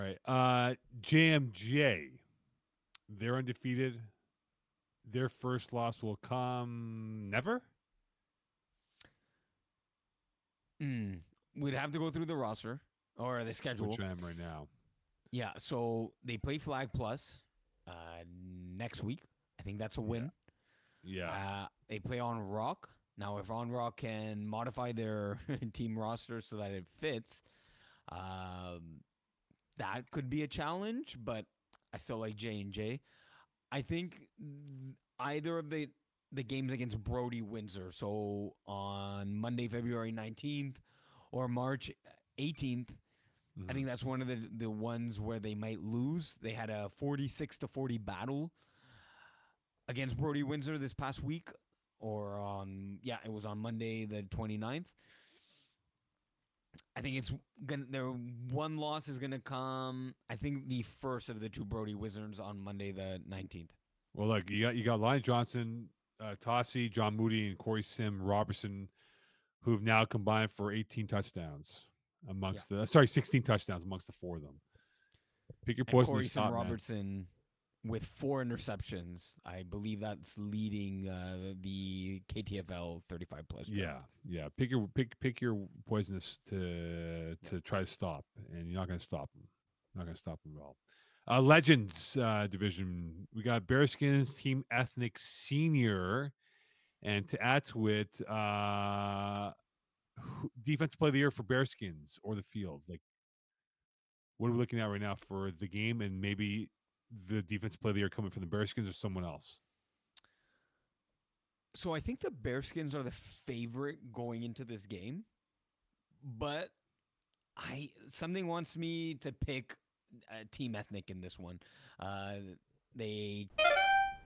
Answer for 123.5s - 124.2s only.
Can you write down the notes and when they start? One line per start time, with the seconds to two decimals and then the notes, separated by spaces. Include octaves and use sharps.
123.58 D#5
123.64 F5
123.70 D5
123.76 G5